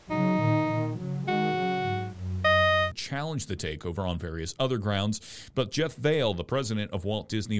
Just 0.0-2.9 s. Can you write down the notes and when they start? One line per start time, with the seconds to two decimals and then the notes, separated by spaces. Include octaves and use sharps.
0.10 C#3 F#3 D#4
0.39 A#2 D#3
0.70 A#2 D#3
0.98 C#3 F#3
1.27 D#3 G#3 F#4
1.57 C#3 F#3
1.86 G#2
2.15 F#2
2.44 F#2 D#5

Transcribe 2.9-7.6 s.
challenge the takeover on various other grounds, but Jeff Vahle, the president of Walt Disney